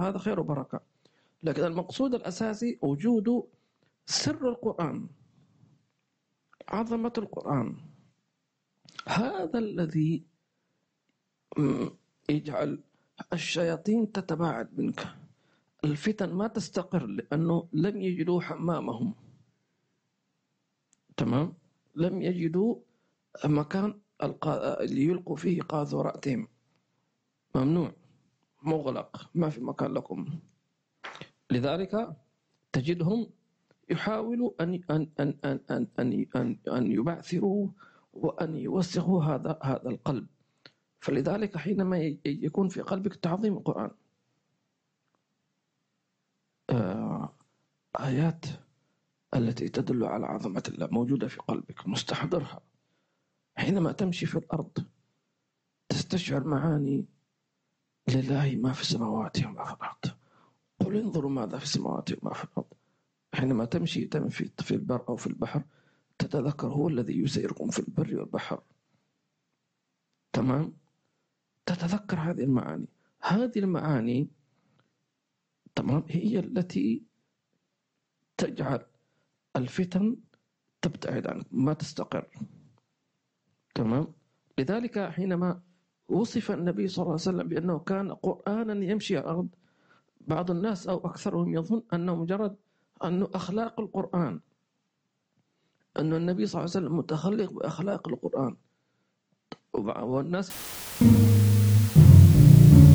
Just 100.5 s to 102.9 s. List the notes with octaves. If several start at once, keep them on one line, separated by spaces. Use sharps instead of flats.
G#2 A#3
F#2 C3 D#3 F3
A#1 D3 F3
F2 D3 G#3 C#4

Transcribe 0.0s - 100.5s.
هذا خير وبركة. لكن المقصود الأساسي وجود سر القرآن عظمة القرآن. هذا الذي يجعل الشياطين تتباعد منك. الفتن ما تستقر لأنه لم يجدوا حمامهم. تمام؟ لم يجدوا مكان ليلقوا فيه قاذوراتهم. ممنوع. مغلق. ما في مكان لكم. لذلك تجدهم يحاولوا أن أن أن أن أن أن, أن, أن يبعثروا وأن يوسخوا هذا هذا القلب. فلذلك حينما يكون في قلبك تعظيم القرآن. آه، آيات التي تدل على عظمة الله موجودة في قلبك مستحضرها. حينما تمشي في الأرض تستشعر معاني لله ما في السماوات وما في الأرض. قل انظروا ماذا في السماوات وما في الأرض. حينما تمشي تمشي في البر أو في البحر تتذكر هو الذي يسيركم في البر والبحر. تمام؟ تتذكر هذه المعاني. هذه المعاني تمام هي التي تجعل الفتن تبتعد عنك ما تستقر. تمام؟ لذلك حينما وصف النبي صلى الله عليه وسلم بأنه كان قرآنا يمشي على الأرض. بعض الناس أو أكثرهم يظن أنه مجرد أنه أخلاق القرآن. أن النبي صلى الله عليه وسلم متخلق بأخلاق القرآن. والناس